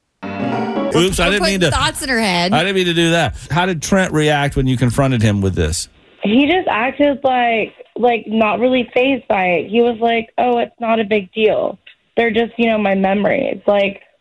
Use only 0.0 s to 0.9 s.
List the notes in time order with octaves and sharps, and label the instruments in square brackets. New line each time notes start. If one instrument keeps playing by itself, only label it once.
[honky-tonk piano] G2 A#3
[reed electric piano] B2 G#3 [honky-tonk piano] C#4 D4 F5
[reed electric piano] A3 A#3 G4 [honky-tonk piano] A#4 F#5
[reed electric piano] G#3 C#4 C#5 [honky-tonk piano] E4